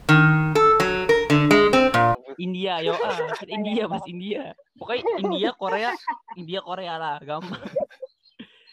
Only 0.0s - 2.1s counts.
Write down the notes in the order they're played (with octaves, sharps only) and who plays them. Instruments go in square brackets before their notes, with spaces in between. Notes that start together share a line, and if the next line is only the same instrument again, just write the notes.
[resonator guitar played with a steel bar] D#3
A4
F#3
A#4
D3
G#3
C4
A#2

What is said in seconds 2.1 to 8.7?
India yo ah, India mas India. Pokoknya India Korea, India Korea lah, gampang.